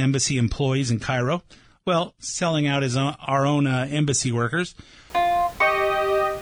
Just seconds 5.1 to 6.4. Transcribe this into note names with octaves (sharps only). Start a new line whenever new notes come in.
F4
G4 D#5 C#6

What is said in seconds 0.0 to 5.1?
Embassy employees in Cairo, Well, selling out his own, our own uh, embassy workers,